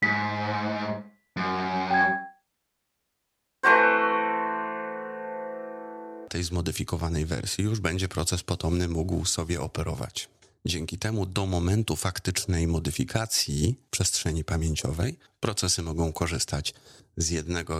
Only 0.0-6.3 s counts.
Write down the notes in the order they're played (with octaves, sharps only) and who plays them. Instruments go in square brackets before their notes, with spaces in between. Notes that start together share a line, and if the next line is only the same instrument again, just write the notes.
[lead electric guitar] G#2 [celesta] B6
[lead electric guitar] F#2
[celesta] G5 G#6
[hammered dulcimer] E3 A3 F#4 C5